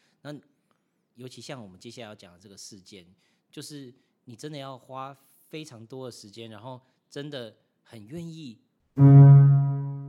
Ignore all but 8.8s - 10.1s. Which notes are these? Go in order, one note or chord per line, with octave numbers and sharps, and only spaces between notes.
C#3